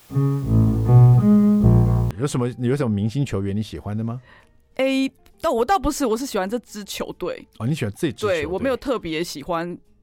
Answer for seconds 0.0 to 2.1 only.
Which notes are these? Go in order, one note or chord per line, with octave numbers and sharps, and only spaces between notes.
C#3
A1
B2
G#3
A#1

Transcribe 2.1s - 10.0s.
有什么你有什么明星球员你喜欢的吗？哎，但我倒不是，我是喜欢这支球队。哦，你喜欢这支？对，我没有特别喜欢。